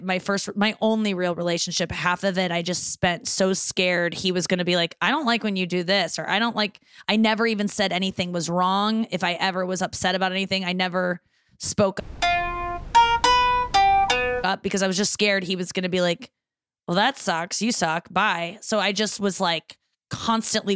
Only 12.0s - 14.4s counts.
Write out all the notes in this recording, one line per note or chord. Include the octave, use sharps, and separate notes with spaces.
F4
A#4
B4
G4
B3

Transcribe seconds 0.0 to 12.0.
my first my only real relationship, half of it I just spent so scared he was going to be like, "I don't like when you do this," or "I don't like I never even said anything was wrong. If I ever was upset about anything, I never spoke